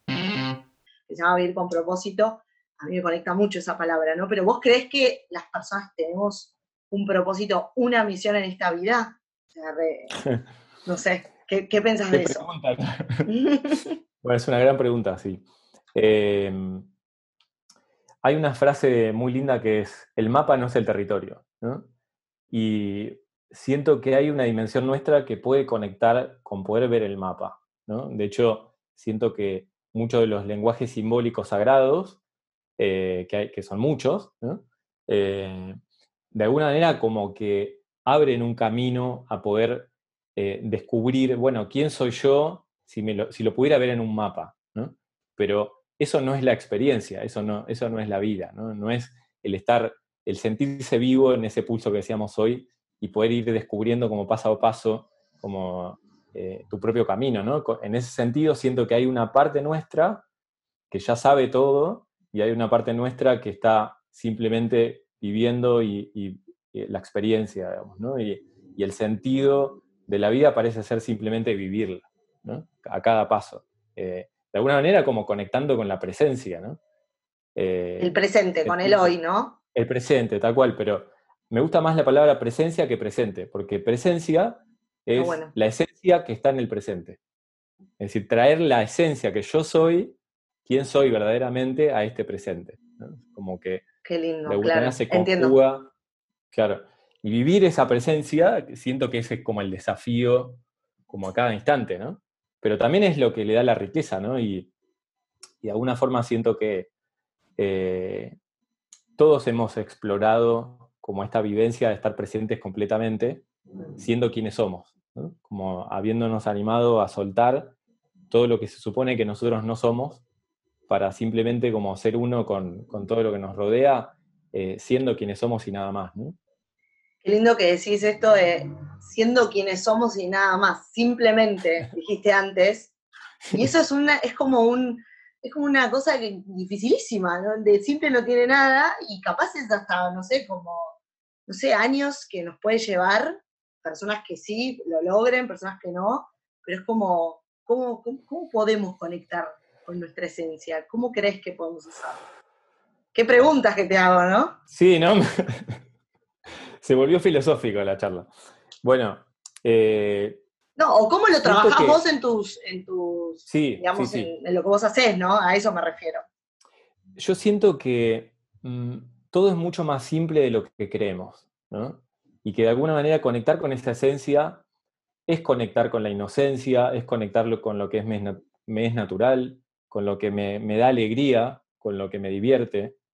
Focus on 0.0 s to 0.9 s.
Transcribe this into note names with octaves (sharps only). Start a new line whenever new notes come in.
C3
F3
F#3
G#3
C3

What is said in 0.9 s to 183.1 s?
que se llama Vivir con propósito, a mí me conecta mucho esa palabra, ¿no? Pero vos crees que las personas tenemos un propósito, una misión en esta vida? no sé, ¿qué, qué pensás de eso? bueno, es una gran pregunta, sí. Eh, hay una frase muy linda que es, el mapa no es el territorio, ¿no? Y siento que hay una dimensión nuestra que puede conectar con poder ver el mapa. ¿no? De hecho, siento que muchos de los lenguajes simbólicos sagrados, eh, que, son muchos, eh, de alguna manera como que abren un camino a poder eh, descubrir, bueno, quién soy yo si, lo, si, lo, pudiera ver en un mapa. Pero eso no es la experiencia, eso no, eso no es la vida, ¿no? no es el estar, el sentirse vivo en ese pulso que decíamos hoy, y poder ir descubriendo como paso a paso como eh, tu propio camino, ¿no? En ese sentido siento que hay una parte nuestra que ya sabe todo y hay una parte nuestra que está simplemente viviendo y, la experiencia, digamos, ¿no? Y, el sentido de la vida parece ser simplemente vivirla, ¿no? A cada paso. Eh, de alguna manera como conectando con la presencia, ¿no? Eh, el presente, con el hoy, ¿no? El presente, tal cual, pero me gusta más la palabra presencia que presente, porque presencia es la esencia que está en el presente. Es decir, traer la esencia que yo soy, quién soy verdaderamente, a este presente. Como que Qué lindo, claro, se conjuga. Claro. Y vivir esa presencia, siento que ese es como el desafío, como a cada instante, ¿no? Pero también es lo que le da la riqueza, ¿no? Y, de alguna forma siento que eh, todos hemos explorado como esta vivencia de estar presentes completamente, siendo quienes somos, como habiéndonos animado a soltar todo lo que se supone que nosotros no somos, para simplemente como ser uno con, todo lo que nos rodea, eh, siendo quienes somos y nada más. Qué lindo que decís esto de siendo quienes somos y nada más, simplemente, dijiste antes, y eso es, una, es como un, es como una cosa dificilísima, ¿no? De simple no tiene nada y capaz es hasta, no sé, como no sé, años que nos puede llevar, personas que sí lo logren, personas que no, pero es como, ¿cómo, podemos conectar con nuestra esencia? ¿Cómo crees que podemos usar? Qué preguntas que te hago, ¿no? Sí, ¿no? Se volvió filosófico la charla. Bueno, eh, no, o cómo lo trabajás vos en tus, en tus digamos, En, lo que vos haces, ¿no? A eso me refiero. Yo siento que mm, todo es mucho más simple de lo que creemos, ¿no? Y que de alguna manera conectar con esa esencia es conectar con la inocencia, es conectarlo con lo que es me, es natural, con lo que me, da alegría, con lo que me divierte,